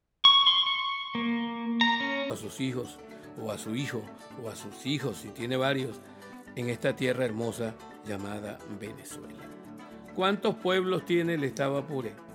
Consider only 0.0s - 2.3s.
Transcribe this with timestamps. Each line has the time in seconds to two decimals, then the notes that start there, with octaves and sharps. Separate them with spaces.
0.25 C#6
0.47 C6
0.67 C#6
1.15 A#3
1.81 A#5
2.00 C#4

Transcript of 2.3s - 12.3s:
a sus hijos o a su hijo o a sus hijos, si tiene varios, en esta tierra hermosa llamada Venezuela. ¿Cuántos pueblos tiene el estado Apure?